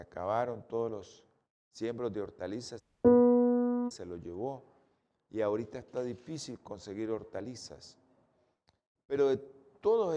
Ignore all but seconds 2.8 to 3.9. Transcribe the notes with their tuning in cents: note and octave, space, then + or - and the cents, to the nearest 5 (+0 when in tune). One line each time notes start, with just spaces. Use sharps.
B3 -25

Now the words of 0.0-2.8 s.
acabaron todos los siembros de hortalizas,